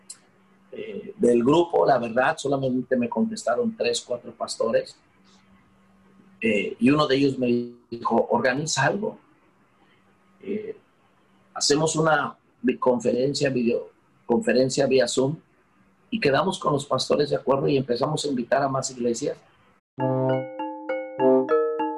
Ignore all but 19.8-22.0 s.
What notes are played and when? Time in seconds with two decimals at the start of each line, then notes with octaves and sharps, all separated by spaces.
19.99 C3 D#4
20.29 C5 G5
20.59 D#4
20.89 C5 G5
21.19 C3 D#4
21.49 A#4 D#5
21.79 D#4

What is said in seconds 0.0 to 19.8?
eh, del grupo, la verdad, solamente me contestaron tres, cuatro pastores. Eh, y uno de ellos me dijo, organiza algo. Eh, hacemos una conferencia, videoconferencia vía Zoom y quedamos con los pastores de acuerdo y empezamos a invitar a más iglesias